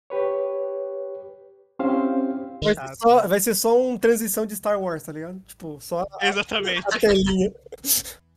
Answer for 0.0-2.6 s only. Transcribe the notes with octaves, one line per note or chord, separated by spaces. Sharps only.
G4 B4 C#5
C4 C#4 E4 G4 C5 F5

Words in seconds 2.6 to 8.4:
Vai ser, só, vai ser só um transição de Star Wars, tá ligado? Tipo, só a, Exatamente. a telinha.